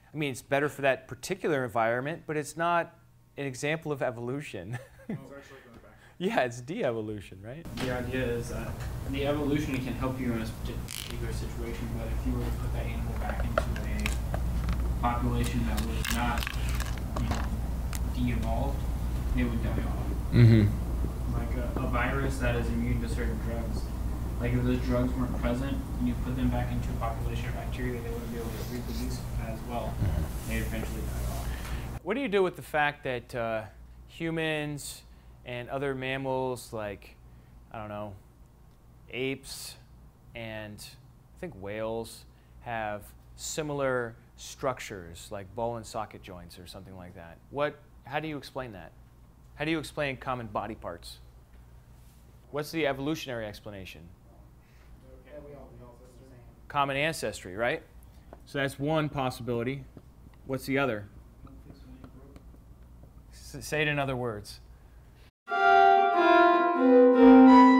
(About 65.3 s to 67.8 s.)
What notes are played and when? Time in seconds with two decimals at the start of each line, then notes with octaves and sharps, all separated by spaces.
65.49 G4 F5
66.14 E4 F4
66.75 C4 B4
67.13 C4 A#4
67.47 B5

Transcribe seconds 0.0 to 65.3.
I mean, it's better for that particular environment, but it's not an example of evolution. Yeah, it's de-evolution, right? The idea is that the evolution can help you in a particular situation, but if you were to put that animal back into a population that was not, you know, de-evolved, they would die off. Mm-hmm. Like a, a virus that is immune to certain drugs. Like if those drugs weren't present and you put them back into a population of bacteria, they wouldn't be able to reproduce as well. They'd eventually die off. What do you do with the fact that uh, humans and other mammals like, I don't know, apes and I think whales have similar structures like ball and socket joints or something like that. What, how do you explain that? How do you explain common body parts? What's the evolutionary explanation? Common ancestry, right? So that's one possibility. What's the other? S- say it in other words.